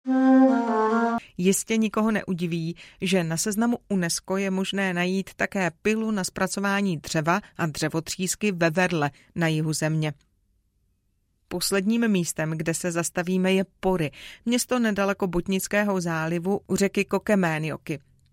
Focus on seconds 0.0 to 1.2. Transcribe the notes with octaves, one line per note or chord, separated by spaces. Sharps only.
C4
A#3
A3
A#3